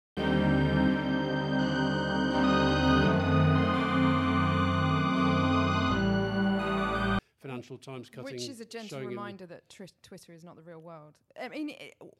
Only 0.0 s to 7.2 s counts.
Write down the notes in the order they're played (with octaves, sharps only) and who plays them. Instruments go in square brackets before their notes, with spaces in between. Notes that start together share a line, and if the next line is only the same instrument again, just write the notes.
[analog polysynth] D#2 D3 G3 C4 D#4 G6
D#2 D3 G3 C4 D#4
D#2 D3 G3 C4 D#4 F#6
D#2 D3 G3 C4 D#4 G6
D#6
F#6
G6
F#6
F#2 D#3 A3 C4 D#6
F#6
D#6
C6
F#2 D#3 A3 C4 D6
F#2 D#3 A3 C4
F#2 D#3 A3 C4 C6
D6
D#6
F#6
A1 A2 G3 F#6
A1 A2 G3 D#6
D6
G6